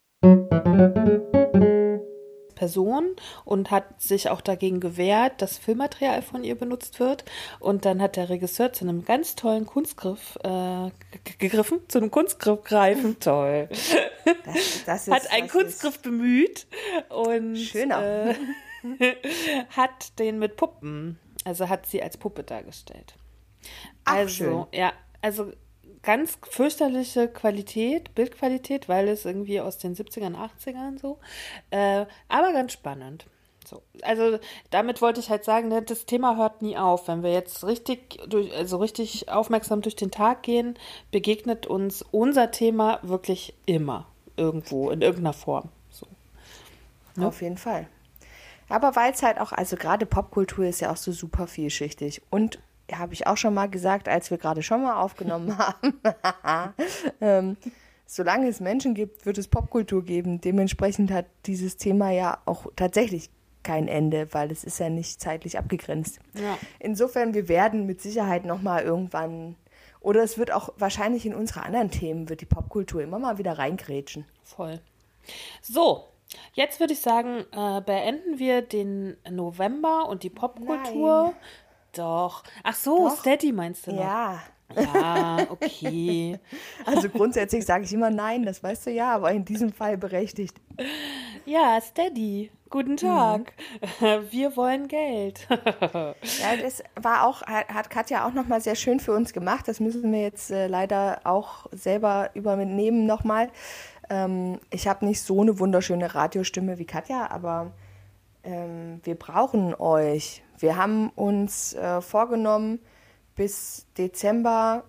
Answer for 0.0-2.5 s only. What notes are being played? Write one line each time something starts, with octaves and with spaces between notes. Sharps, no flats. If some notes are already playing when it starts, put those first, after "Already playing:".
F#3
E3
F3
G3
F#3
A3
G#3
C#4
G3
G#3